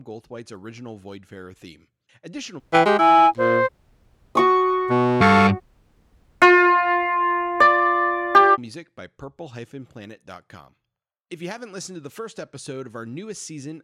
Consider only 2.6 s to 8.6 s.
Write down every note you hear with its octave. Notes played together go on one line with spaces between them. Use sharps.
E3 G5
G#3 G4
E4 G#5
A#2 C5
F#4 C#6 D#6
B2
G2 A4 F5 C#6
F4
D5
G4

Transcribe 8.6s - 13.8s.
music by purple-planet.com. If you haven't listened to the first episode of our newest season